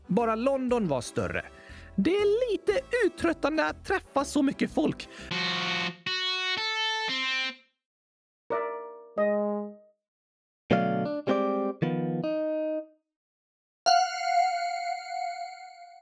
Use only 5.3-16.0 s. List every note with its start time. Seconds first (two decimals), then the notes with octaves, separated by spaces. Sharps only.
5.31 F3 F#4
6.07 F#4
6.57 A4
7.09 C4
8.50 A#4 D5 E5
9.18 G#3 D#5
10.71 B2 D3 F#3 A3 D5 F5
11.05 D4
11.27 G3 G#3 C4 F#4 G4 D5
11.82 D#3 F3 B3
12.24 D#4
13.86 F5 F#5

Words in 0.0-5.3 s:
Bara London var större. Det är lite uttröttande att träffa så mycket folk.